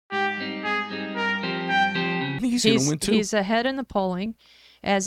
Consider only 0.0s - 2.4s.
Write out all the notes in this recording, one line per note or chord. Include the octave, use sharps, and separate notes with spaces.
G#2 G4
G3 C4 D#4
G#2 G#4
G3 C4 D#4
G2 A#4
F3 C4 G4 C5
G2 G5
F3 C4 G4 C5
C#3